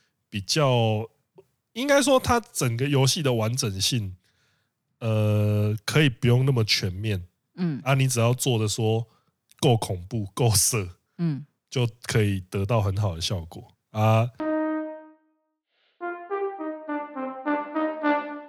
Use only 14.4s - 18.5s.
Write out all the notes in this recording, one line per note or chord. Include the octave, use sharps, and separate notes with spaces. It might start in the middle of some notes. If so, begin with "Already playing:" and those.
Already playing: D#4
F4
G4
D#4
D4
C4
D4
D#4
D4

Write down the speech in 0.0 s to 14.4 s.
比较应该说它整个游戏的完整性，呃，可以不用那么全面。嗯，啊，你只要做的说够恐怖、够色，嗯，就可以得到很好的效果啊。